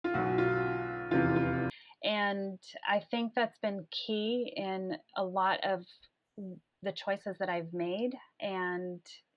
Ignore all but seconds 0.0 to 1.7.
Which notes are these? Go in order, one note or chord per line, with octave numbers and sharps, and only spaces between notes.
F4
B1 B2 F#3 F#4
F4
F1 E2 C3 E3 F4
F4